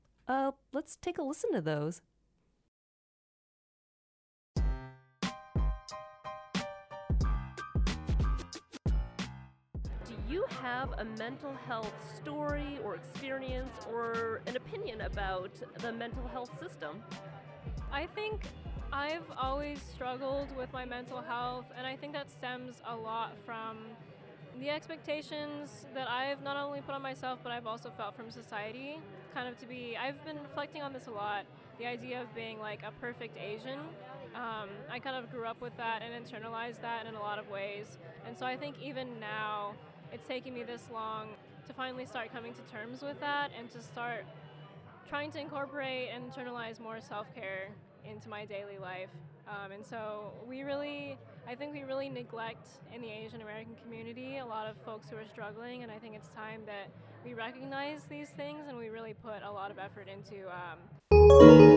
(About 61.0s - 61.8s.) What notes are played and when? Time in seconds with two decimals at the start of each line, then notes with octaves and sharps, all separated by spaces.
61.11 D#2 G#4
61.30 C#5
61.40 D#3 A#3 D#4 B4
61.49 A#4
61.59 G#4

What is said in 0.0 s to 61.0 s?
Uh, let's take a listen to those. Do you have a mental health story or experience or an opinion about the mental health system? I think I've always struggled with my mental health, and I think that stems a lot from the expectations that I've not only put on myself, but I've also felt from society. Kind of to be, I've been reflecting on this a lot. The idea of being like a perfect Asian. Um, I kind of grew up with that and internalized that in a lot of ways. And so I think even now, it's taken me this long to finally start coming to terms with that and to start trying to incorporate and internalize more self care into my daily life. Um, and so we really, I think we really neglect in the Asian American community a lot of folks who are struggling, and I think it's time that we recognize these things and we really put a lot of effort into um,